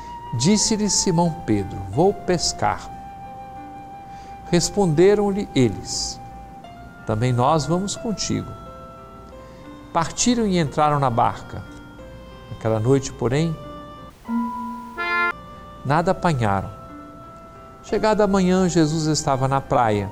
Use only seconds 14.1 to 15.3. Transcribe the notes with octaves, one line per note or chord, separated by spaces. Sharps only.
A#3 B5
F4 A4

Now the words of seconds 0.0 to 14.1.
Disse-lhe Simão Pedro: Vou pescar. Responderam-lhe eles: Também nós vamos contigo. Partiram e entraram na barca. Naquela noite, porém,